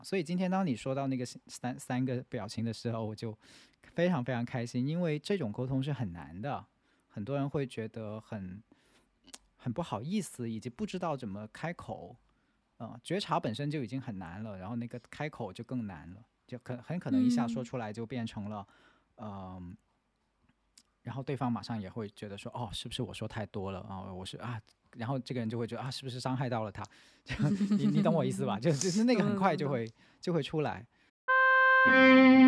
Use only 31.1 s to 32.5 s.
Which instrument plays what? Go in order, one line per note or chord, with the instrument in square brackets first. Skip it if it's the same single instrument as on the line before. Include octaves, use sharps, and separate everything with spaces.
[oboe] C5
[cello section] C4